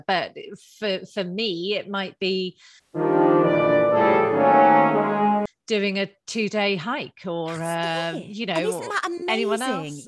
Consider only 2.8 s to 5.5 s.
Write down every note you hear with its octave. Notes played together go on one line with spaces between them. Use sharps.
D#3 F3 G3 D4
A#1 F#2 D3 E3 B4 D5
A2 C#3 F3 G3 G#4 A4
D#3 F#3 A3 A#3 C4 C#4
G#3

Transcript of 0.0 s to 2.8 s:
But for for me, it might be